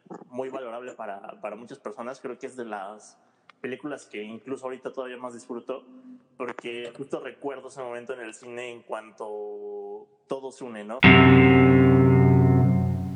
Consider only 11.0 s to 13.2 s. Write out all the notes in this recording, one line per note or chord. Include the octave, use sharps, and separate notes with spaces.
F#2 C3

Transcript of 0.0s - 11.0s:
muy valorable para, para muchas personas. Creo que es de las películas que incluso ahorita todavía más disfruto, porque justo recuerdo ese momento en el cine en cuanto todo se une, ¿no?